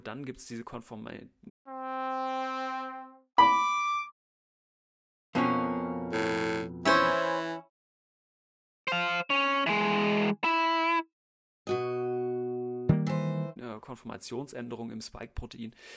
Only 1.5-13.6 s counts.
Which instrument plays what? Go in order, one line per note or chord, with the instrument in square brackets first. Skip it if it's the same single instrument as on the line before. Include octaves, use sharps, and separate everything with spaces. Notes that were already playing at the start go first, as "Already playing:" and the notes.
[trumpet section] C4
[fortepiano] B5 [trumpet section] D6
[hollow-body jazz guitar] F2 B2 F3 [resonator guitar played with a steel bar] A#3 C#4
[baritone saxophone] A2
[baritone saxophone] E3 [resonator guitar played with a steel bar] C#4 E4 [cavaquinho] C5 C#5 E5
[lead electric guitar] C5 F5
C#4
E3 G#3
E4
[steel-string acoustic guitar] B2 F#4 D#5
[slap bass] D#3 G3 A#3
[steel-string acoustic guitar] E3 C5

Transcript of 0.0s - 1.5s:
dann gibt es diese Konform äh,